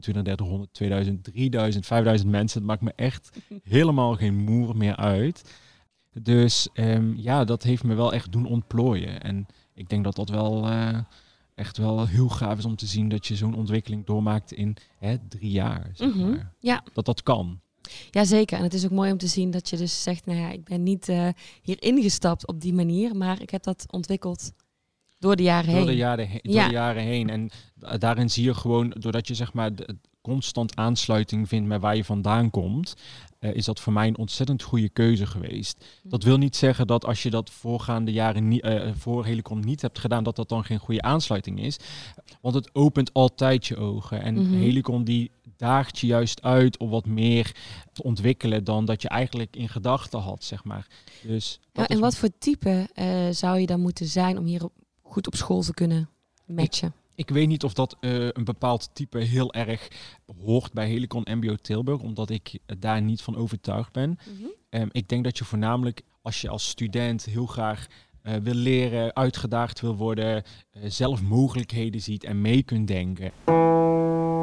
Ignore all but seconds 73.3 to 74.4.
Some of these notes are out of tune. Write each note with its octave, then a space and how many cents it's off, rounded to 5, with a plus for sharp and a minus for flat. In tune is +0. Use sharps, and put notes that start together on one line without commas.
E3 -5